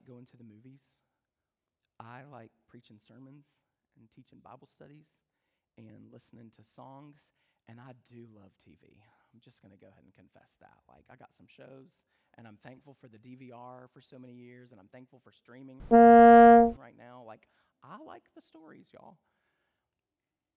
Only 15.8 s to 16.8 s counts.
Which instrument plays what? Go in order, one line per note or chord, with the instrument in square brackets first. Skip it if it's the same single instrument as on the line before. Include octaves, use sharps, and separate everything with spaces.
[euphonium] A#3